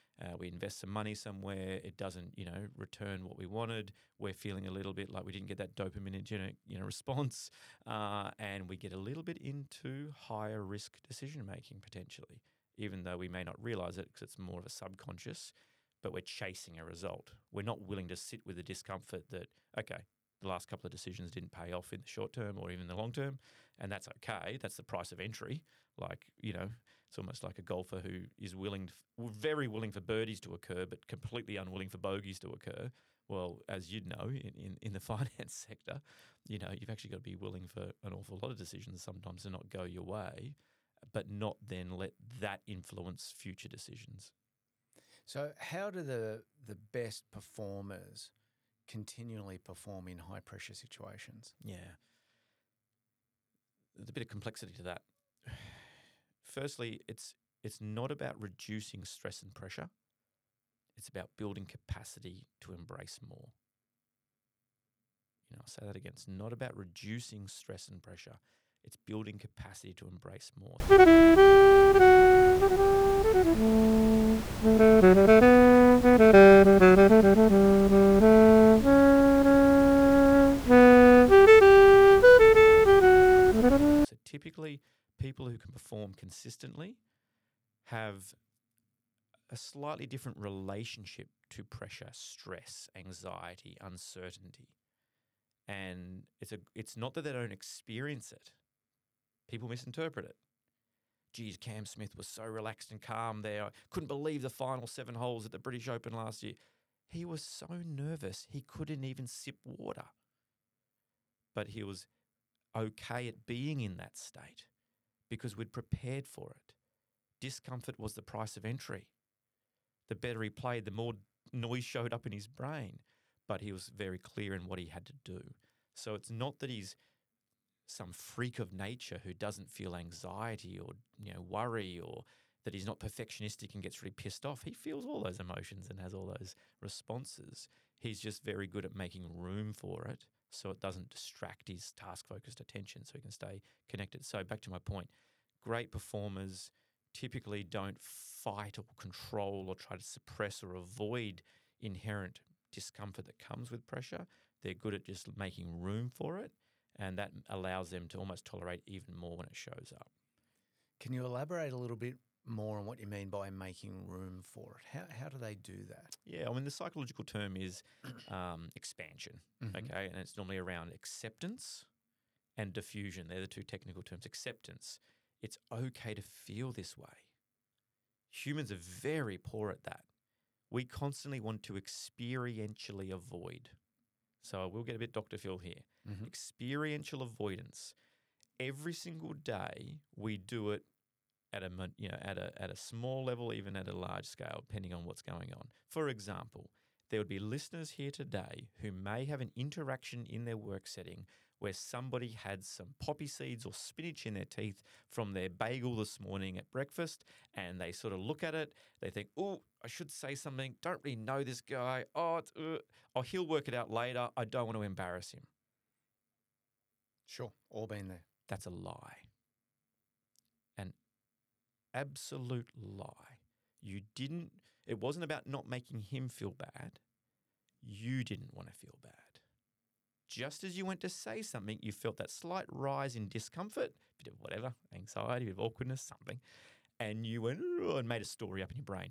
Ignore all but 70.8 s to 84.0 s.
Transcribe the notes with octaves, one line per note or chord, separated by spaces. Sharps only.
G4
F#4
E4
G4
G4
F#4
G4
F#4
G4
A4
F#4
E4
A3
A3
A3
F#3
G3
A3
B3
B3
A3
G3
G3
F#3
G3
A3
G3
A3
G3
G3
A3
C#4
C#4
B3
G4
A4
G4
B4
A4
A4
G4
F#4
A3
B3
C#4
D4